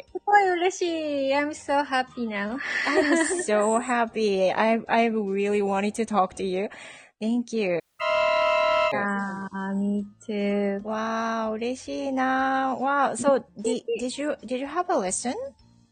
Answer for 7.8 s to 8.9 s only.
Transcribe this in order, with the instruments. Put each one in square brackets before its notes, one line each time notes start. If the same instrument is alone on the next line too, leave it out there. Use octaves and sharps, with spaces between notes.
[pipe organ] D#5 E5 B5 C6 E6 F6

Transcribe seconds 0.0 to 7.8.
すごい嬉しい。I'm so happy now. I'm so happy. I've I've really wanted to talk to you. Thank you.